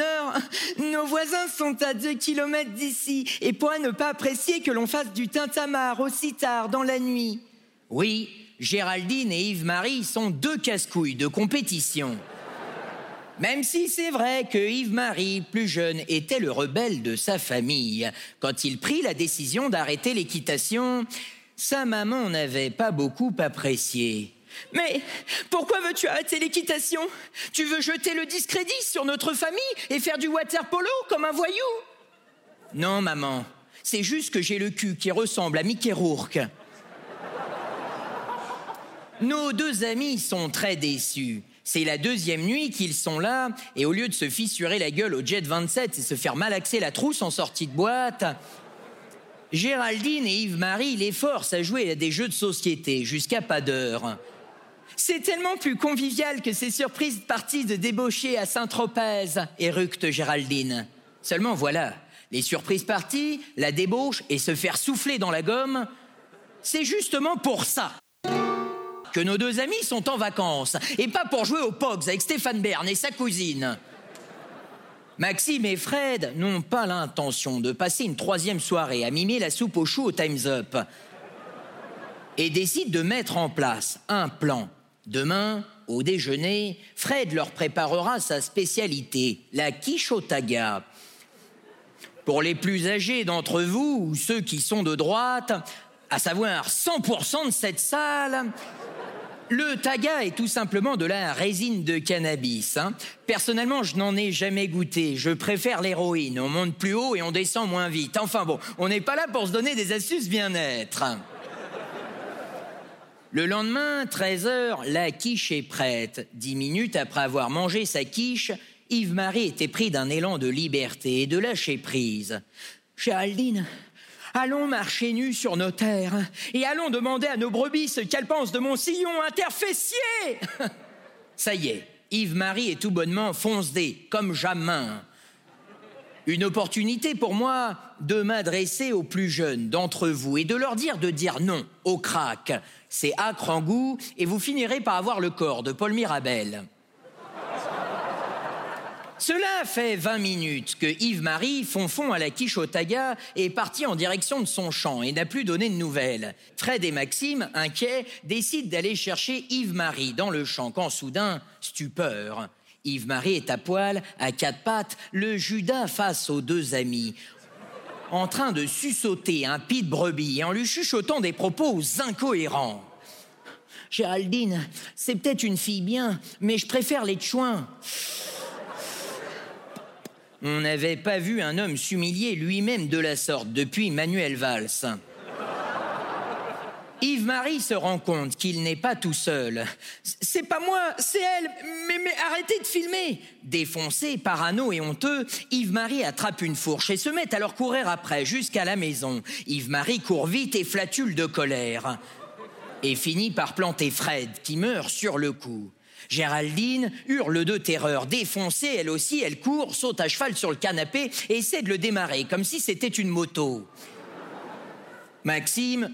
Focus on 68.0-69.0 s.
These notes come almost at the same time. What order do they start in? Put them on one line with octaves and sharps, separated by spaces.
F#4 A#3 G4 A4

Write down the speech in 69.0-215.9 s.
que nos deux amis sont en vacances, et pas pour jouer aux Pogs avec Stéphane Bern et sa cousine. Maxime et Fred n'ont pas l'intention de passer une troisième soirée à mimer la soupe aux choux au Time's Up et décident de mettre en place un plan. Demain, au déjeuner, Fred leur préparera sa spécialité, la quiche au taga. Pour les plus âgés d'entre vous ou ceux qui sont de droite, à savoir 100% de cette salle. Le taga est tout simplement de la résine de cannabis. Hein. Personnellement, je n'en ai jamais goûté. Je préfère l'héroïne. On monte plus haut et on descend moins vite. Enfin bon, on n'est pas là pour se donner des astuces bien-être. Le lendemain, 13h, la quiche est prête. Dix minutes après avoir mangé sa quiche, Yves-Marie était pris d'un élan de liberté et de lâcher prise. Géraldine, Allons marcher nus sur nos terres et allons demander à nos brebis ce qu'elles pensent de mon sillon interfessier. Ça y est, Yves-Marie est tout bonnement foncé, comme jamais. Une opportunité pour moi de m'adresser aux plus jeunes d'entre vous et de leur dire de dire non au crack. C'est acre en goût et vous finirez par avoir le corps de Paul Mirabel. Cela fait 20 minutes que Yves-Marie, fond à la quiche au est parti en direction de son champ et n'a plus donné de nouvelles. Fred et Maxime, inquiets, décident d'aller chercher Yves-Marie dans le champ quand soudain, stupeur. Yves-Marie est à poil, à quatre pattes, le Judas face aux deux amis, en train de sussauter un pit de brebis en lui chuchotant des propos incohérents. Géraldine, c'est peut-être une fille bien, mais je préfère les chouins. On n'avait pas vu un homme s'humilier lui-même de la sorte depuis Manuel Valls. Yves-Marie se rend compte qu'il n'est pas tout seul. C'est pas moi, c'est elle. Mais, arrêtez de filmer. Défoncé, parano et honteux, Yves-Marie attrape une fourche et se met à courir après jusqu'à la maison. Yves-Marie court vite et flatule de colère. Et finit par planter Fred, qui meurt sur le coup. Géraldine hurle de terreur, défoncée, elle aussi, elle court, saute à cheval sur le canapé et essaie de le démarrer, comme si c'était une moto. Maxime,